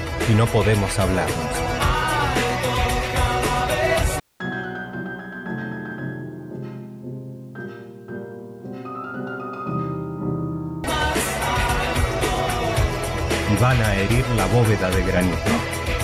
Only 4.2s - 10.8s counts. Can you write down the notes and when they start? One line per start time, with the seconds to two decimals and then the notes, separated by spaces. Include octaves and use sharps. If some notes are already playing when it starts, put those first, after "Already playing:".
4.40 C2 B2 F#3 G#6
4.52 G6
4.63 F#6
4.75 G6
4.93 C2 B2 F#3 G6
5.06 G6
5.19 G#6
5.32 G6
5.45 F2 C3 D#3 F#3 A3 G#6
5.58 G6
5.72 G#6
5.85 G6
5.98 F2 C3 D#3 F#3 A3 G#6
6.50 C3 F3 G#3 C4
7.03 C3 F3 G#3 C4
7.55 A#2 G3 A#3 G6
8.08 A#2 G3 A#3 G6
8.62 B2 G3 C4
8.85 D#6
8.95 E6
9.04 F6
9.14 B2 G3 C4 F#6
9.27 F6
9.40 D#6
9.53 D#6
9.66 E2 C3 D#3 G3 D#6
10.18 E2 C3 D#3 G3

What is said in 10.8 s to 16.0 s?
Y van a herir la bóveda de granito.